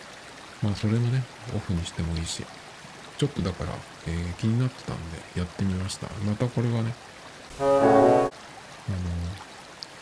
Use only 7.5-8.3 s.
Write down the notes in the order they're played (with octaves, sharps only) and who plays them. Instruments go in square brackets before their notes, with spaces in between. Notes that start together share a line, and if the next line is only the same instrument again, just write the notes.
[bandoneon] C#3
[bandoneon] A2 [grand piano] C#3 A3 C#4 F#4 C#5
[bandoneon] B2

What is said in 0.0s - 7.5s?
まあそれもね、オフにしてもいいし、ちょっとだから、えー、気になってたんでやってみました。またこれはね、